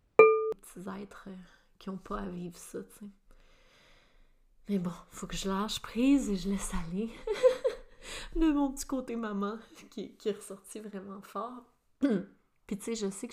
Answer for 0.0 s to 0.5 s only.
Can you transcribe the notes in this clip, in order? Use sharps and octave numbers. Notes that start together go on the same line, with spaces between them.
A4